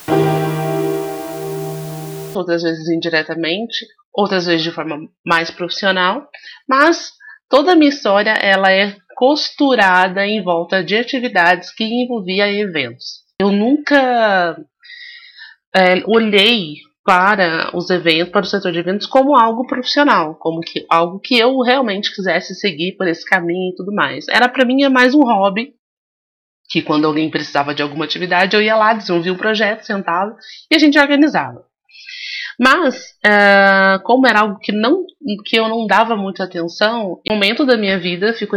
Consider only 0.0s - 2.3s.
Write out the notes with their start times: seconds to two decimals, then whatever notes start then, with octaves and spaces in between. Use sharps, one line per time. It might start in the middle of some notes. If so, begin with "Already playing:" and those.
0.08 D#3 E4 G4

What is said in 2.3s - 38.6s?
outras vezes indiretamente, outras vezes de forma mais profissional, mas toda a minha história ela é costurada em volta de atividades que envolviam eventos. Eu nunca é, olhei para os eventos, para o setor de eventos como algo profissional, como que algo que eu realmente quisesse seguir por esse caminho e tudo mais. Era para mim é mais um hobby, que quando alguém precisava de alguma atividade, eu ia lá, desenvolvia um projeto, sentava e a gente organizava. Mas, uh, como era algo que, não, que eu não dava muita atenção, um momento da minha vida ficou